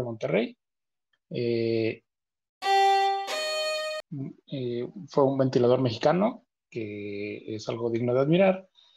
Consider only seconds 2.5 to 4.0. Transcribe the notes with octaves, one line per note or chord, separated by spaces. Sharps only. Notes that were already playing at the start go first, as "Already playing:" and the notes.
G4
D#5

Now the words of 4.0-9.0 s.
eh, fue un ventilador mexicano, que es algo digno de admirar.